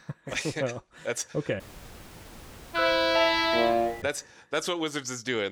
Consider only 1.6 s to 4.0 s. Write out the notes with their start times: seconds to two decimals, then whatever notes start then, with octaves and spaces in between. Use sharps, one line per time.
2.76 E4 C5 E6 F#6
3.15 E5 A5
3.53 A#2 B6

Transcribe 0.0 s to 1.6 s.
well, That's okay.